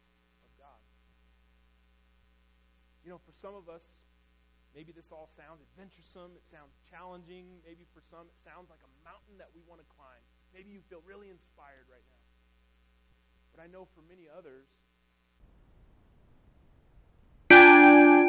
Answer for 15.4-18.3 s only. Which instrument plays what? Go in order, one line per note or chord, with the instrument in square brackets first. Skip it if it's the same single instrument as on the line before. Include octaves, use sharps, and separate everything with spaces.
[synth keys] D4 G5 G#5 [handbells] F4 G6 [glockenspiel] D7